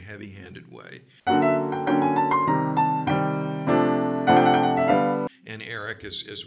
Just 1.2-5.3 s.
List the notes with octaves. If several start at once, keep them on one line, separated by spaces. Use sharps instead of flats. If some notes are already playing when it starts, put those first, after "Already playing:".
D3 F#3 A#3 C#4 F#5
E5
G5
D3 F#3 A#3 C#4 G5
G#5
A5
C6
C3 D#3 G3 A#5
A5
C3 D#3 G3 G5
C3 F3 A3 D4
C3 F3 A3 D4 F#5
G5
F#5
G5
F#5
E5
D3 G3 B3 F5